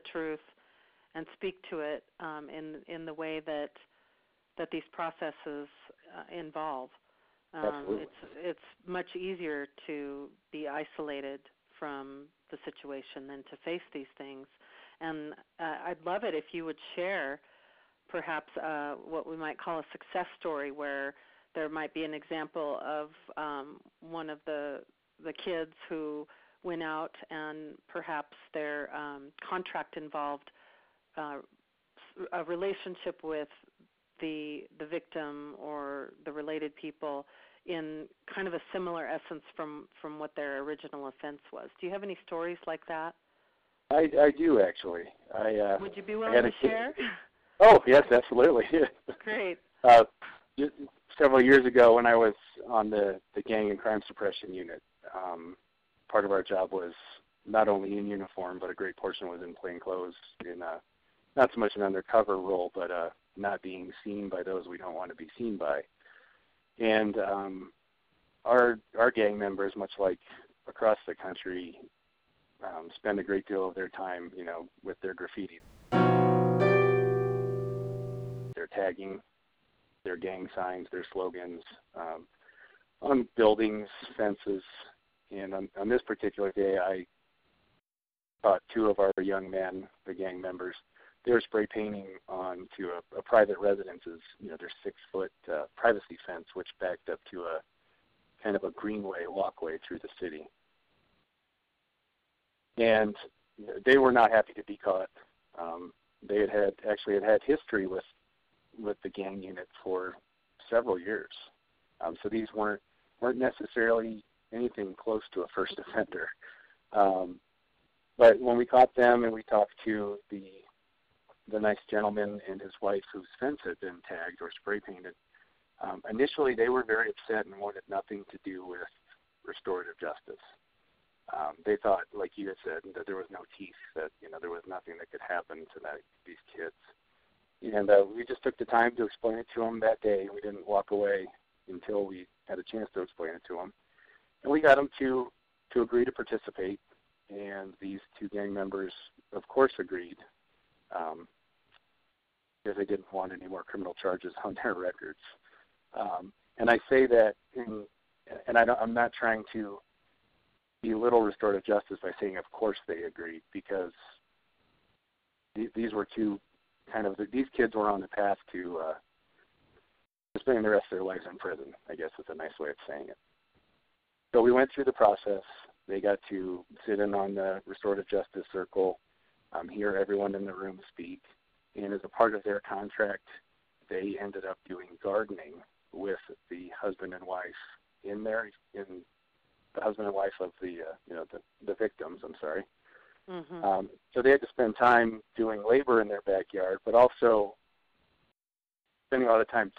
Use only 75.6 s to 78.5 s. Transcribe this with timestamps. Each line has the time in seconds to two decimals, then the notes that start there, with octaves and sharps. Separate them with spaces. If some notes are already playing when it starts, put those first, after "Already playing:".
75.92 B2 F3 D#4 C#5
76.60 G4 D5 G5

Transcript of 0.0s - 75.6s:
truth, and speak to it um, in in the way that that these processes uh, involve. Um, it's it's much easier to be isolated from the situation than to face these things. And uh, I'd love it if you would share perhaps uh, what we might call a success story where there might be an example of um, one of the the kids who went out and perhaps their um, contract involved uh, a relationship with the the victim or the related people in kind of a similar essence from from what their original offense was. Do you have any stories like that? I I do actually. I uh, would you be willing to share? Oh yes, absolutely. Great. Uh, several years ago, when I was on the the gang and crime suppression unit, um, part of our job was not only in uniform, but a great portion was in plain clothes, in uh, not so much an undercover role, but uh, not being seen by those we don't want to be seen by. And um, our our gang members, much like across the country, um, spend a great deal of their time, you know, with their graffiti,